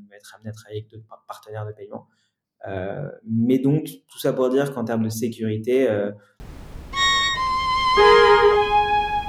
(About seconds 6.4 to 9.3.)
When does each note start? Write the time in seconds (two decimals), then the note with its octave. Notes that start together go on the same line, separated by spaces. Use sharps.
6.94 C#6 A#6
7.36 C6
7.98 G#4 A#4
8.56 G#5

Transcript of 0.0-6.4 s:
va être amené à travailler avec d'autres partenaires de paiement. Euh, mais donc, tout ça pour dire qu'en termes de sécurité, euh,